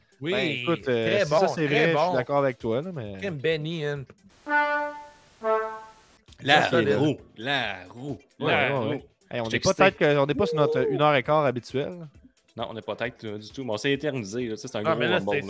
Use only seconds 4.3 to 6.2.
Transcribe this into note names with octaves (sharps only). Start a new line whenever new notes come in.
D4
A3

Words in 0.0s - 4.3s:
Oui, Ben, écoute, euh, très si bon, ça c'est très vrai, je bon. suis d'accord avec toi. Là, mais... Crème Benny, hein.